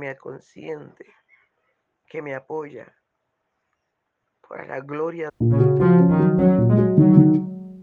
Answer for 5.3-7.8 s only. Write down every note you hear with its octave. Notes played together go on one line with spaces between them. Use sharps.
A#2
C#3
F#4
F3 F#4
C#4
D#3
F#3
F#3 C#4
A#2
G#3
F#3
D#3 F#3
D#3